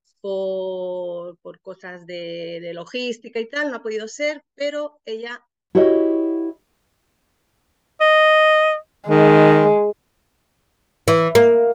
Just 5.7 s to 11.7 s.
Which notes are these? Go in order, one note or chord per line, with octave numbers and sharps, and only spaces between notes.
E4 F#4 G4 C#5 D#5 E5
D#5
D#3 G#3
E3
A#3